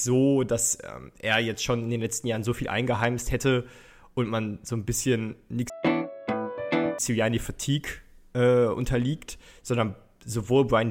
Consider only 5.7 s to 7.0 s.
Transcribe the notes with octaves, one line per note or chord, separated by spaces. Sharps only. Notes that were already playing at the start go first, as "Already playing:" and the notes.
Already playing: E5
E3 B3 D4 C#5
A2 B4
D5
E3 B3 D4
D5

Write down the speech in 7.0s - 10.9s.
Sirianni-Fatigue äh, unterliegt, sondern sowohl Brian